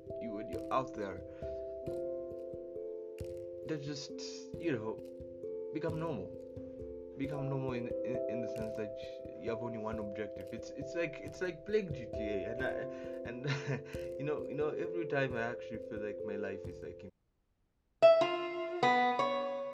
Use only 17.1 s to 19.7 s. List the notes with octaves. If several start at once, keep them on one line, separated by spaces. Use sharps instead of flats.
E5
F4
B3
C#5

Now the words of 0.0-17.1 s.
You when you're out there, they just you know become normal. Become normal in, in in the sense that you have only one objective. It's it's like it's like playing gta and I, and you know you know every time i actually feel like my life is like in